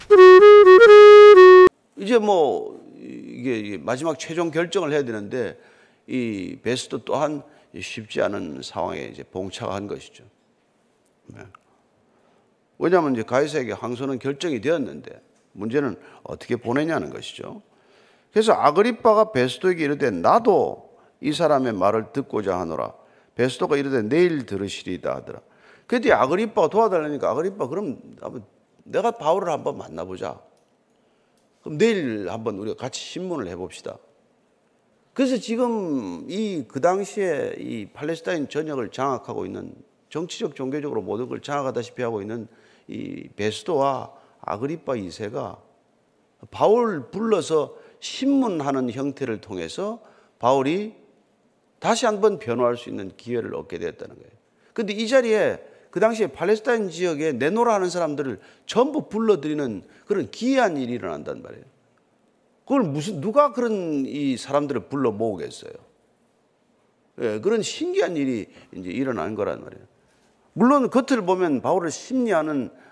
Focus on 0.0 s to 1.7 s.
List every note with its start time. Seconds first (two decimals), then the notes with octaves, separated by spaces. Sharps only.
0.11 G#4
0.17 F#4
0.40 G#4
0.65 F#4
0.79 A#4
0.88 G#4
1.35 F#4